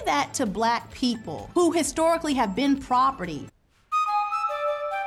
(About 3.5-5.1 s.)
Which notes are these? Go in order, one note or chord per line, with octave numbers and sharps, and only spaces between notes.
D#6
G#5
E6
D5
D5
G5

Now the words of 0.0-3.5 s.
that to black people who historically have been property,